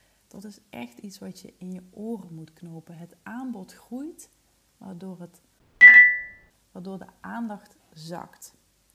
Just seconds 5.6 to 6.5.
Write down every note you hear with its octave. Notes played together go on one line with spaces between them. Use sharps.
B6
A6
B6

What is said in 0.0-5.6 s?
Dat is echt iets wat je in je oren moet knopen. Het aanbod groeit, waardoor, het,